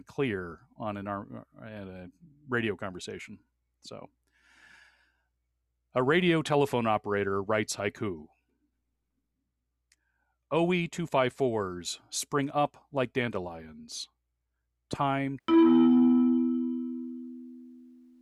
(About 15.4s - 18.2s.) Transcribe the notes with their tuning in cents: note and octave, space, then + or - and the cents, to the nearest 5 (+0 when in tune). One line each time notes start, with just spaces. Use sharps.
B3 +20 E4 +0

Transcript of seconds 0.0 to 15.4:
clear on an uh, a radio conversation. So, a radio telephone operator writes haiku. OE 254s spring up like dandelions. Time